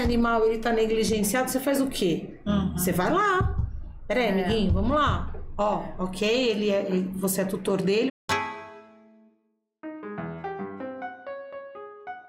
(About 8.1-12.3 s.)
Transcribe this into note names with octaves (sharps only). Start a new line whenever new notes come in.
A3 E4 G#4
D#4
G#3
E2
G4
G2
C4
F#5
C#5
C#5
G#4
F#5